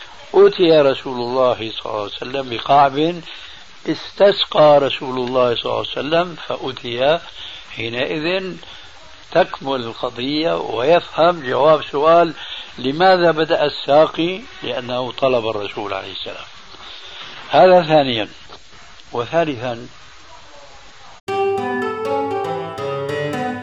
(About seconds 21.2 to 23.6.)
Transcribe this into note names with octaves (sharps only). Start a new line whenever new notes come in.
G4
B3
A4
C#4
G4
E3
C#3
D3
B3